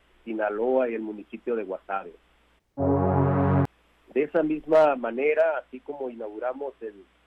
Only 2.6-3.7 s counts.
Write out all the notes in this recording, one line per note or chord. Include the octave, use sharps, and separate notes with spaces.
F#2 C#3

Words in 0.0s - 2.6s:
Sinaloa y el municipio de Guasave.